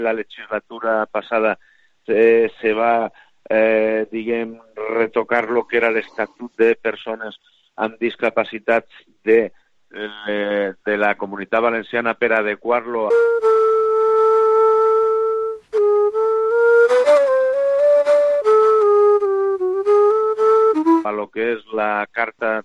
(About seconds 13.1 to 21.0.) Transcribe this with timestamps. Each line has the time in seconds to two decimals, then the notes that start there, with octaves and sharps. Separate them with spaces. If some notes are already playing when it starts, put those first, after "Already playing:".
Already playing: A#4
13.41 A4
15.73 A4
15.78 G#4
16.13 A4
16.51 A#4
16.89 B4
17.05 D5
17.17 C#5
17.28 C5
17.53 C#5
17.79 D5
18.05 D5
18.44 A4
18.82 G#4
19.20 G#4
19.25 G4
19.59 F#4
19.74 G4
19.85 G#4
20.11 A4
20.37 A4
20.75 D#4
20.85 E4